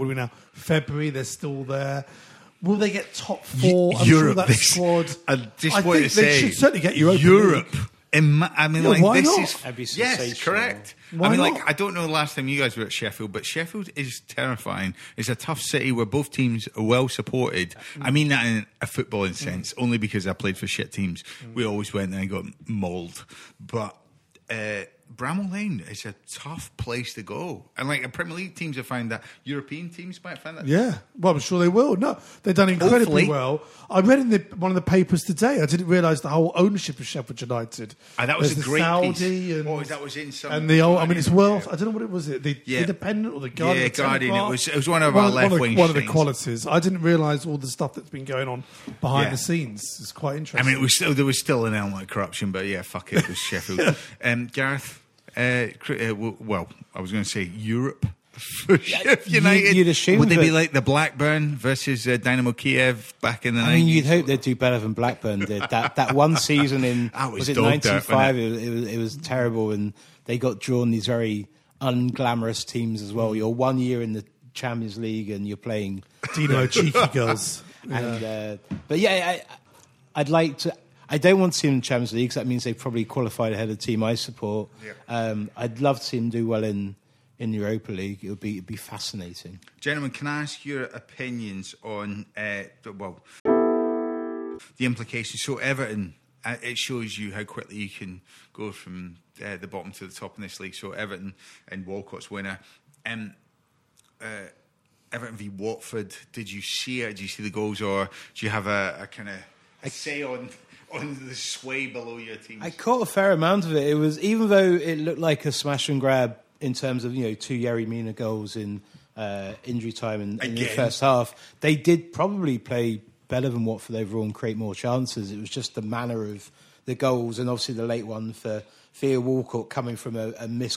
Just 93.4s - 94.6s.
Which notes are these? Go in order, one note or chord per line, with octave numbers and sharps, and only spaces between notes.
B3 E4 G4 A4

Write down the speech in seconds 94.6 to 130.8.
the implications? So Everton, uh, it shows you how quickly you can go from uh, the bottom to the top in this league. So Everton and Walcott's winner. Um, uh, Everton v Watford. Did you see it? Did you see the goals, or do you have a, a kind of say on on the sway below your team? I caught a fair amount of it. It was even though it looked like a smash and grab in terms of you know two Yerry Mina goals in uh, injury time in, in the first half. They did probably play better than Watford overall and create more chances. It was just the manner of the goals and obviously the late one for Theo Walcott coming from a, a miss